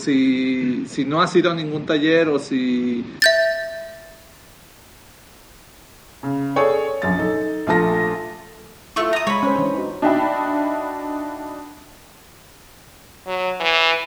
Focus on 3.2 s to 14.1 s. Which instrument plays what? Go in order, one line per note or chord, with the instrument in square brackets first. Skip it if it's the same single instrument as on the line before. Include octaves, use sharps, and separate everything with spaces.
[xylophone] E5 G6 A6
[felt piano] C#3
G#4 A4 C#5 D5
A#1 F#2 A6
D#4 A4
A#1 A3 F4 A5 A#6
[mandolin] A3 C#6 [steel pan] E4 F4
[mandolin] A#5 D#6
[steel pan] G#3 [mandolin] C#5 B5
[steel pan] C#4 C5
E3 D4
D#4 F#4
[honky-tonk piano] D4 D#4 F#4 E5 G5 B5
[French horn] F#3
E3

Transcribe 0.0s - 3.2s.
Si, si no has ido a ningún taller o si